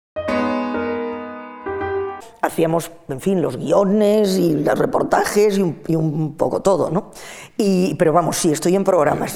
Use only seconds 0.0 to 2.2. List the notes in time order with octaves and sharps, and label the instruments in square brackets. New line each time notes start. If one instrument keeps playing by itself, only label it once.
[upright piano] D#5
[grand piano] G#3 B3 D#4 [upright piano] C#5
[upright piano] A#4
G4
G4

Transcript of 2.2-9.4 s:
hacíamos, en fin, los guiones y los reportajes y un, poco todo, ¿no? Y, pero vamos, sí, estoy en programas.